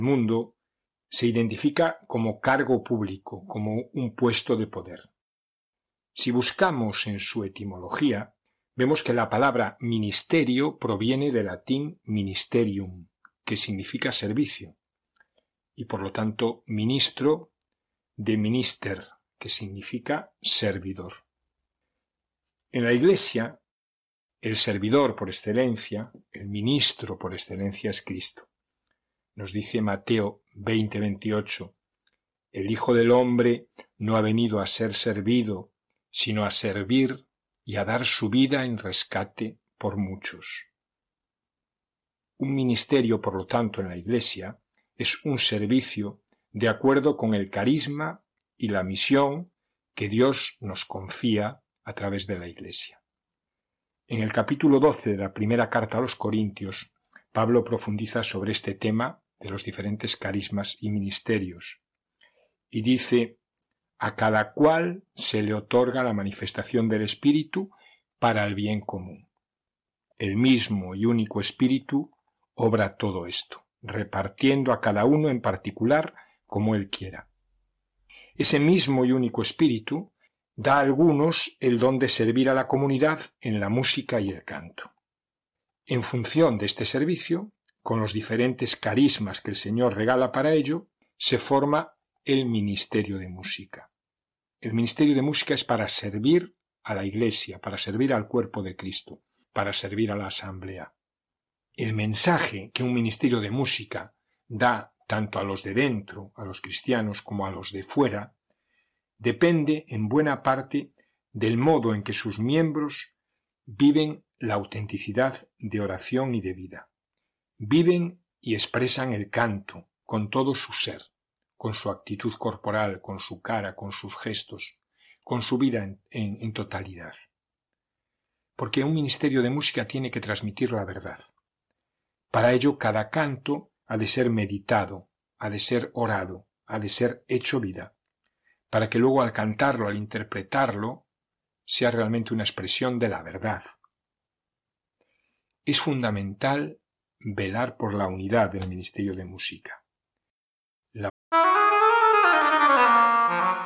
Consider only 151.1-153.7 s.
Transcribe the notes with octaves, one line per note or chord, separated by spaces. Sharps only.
E4
F#4
G#4
G#4
A4
A#4
A4
G#4
F4
D#4
D4
D#4
D4
C#4
B3
A#3
F3
F#3